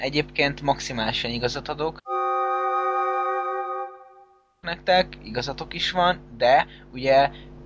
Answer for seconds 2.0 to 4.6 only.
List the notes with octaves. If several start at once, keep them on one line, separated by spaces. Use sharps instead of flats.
F#4 C5 G5 D#6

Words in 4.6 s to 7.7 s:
nektek, igazatok is van, de ugye